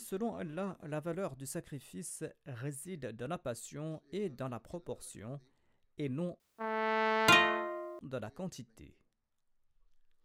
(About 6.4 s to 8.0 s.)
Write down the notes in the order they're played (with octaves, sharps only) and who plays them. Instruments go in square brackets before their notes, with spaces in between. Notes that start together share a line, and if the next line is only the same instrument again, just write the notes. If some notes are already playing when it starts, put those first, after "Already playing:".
[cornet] A3
[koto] F4 D#5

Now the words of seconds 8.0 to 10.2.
dans la quantité.